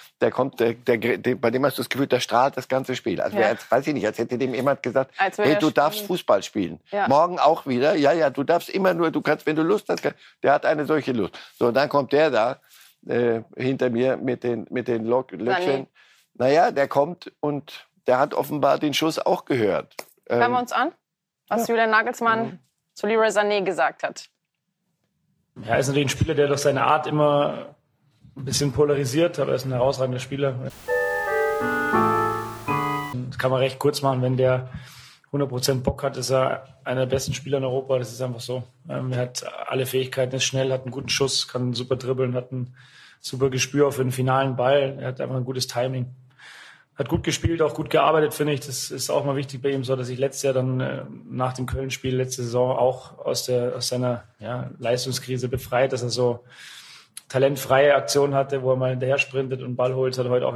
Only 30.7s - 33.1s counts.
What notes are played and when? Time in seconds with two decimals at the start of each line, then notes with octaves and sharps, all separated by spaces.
30.88 G#4 B4 D5 A5
31.27 G4 A4 D5
31.60 B1 D4
31.93 A1 F4 A4 G5 A5 C#6 D6
32.68 D3 G#4 B5 C#6 D6 D#7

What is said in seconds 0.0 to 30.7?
der kommt, der, der, der, bei dem hast du das Gefühl, der strahlt das ganze Spiel. Also ja. als, weiß ich nicht, als hätte dem jemand gesagt, hey, du darfst Fußball spielen. Ja. Morgen auch wieder. Ja, ja, du darfst immer nur, du kannst, wenn du Lust hast, der hat eine solche Lust. So, und dann kommt der da, äh, hinter mir mit den, mit den Lock, Löckchen. Naja, der kommt und der hat offenbar den Schuss auch gehört. Hören ähm, wir uns an, was ja. Julian Nagelsmann mhm. zu Leroy Sané gesagt hat. Ja, er ist natürlich ein Spieler, der durch seine Art immer ein bisschen polarisiert, aber er ist ein herausragender Spieler.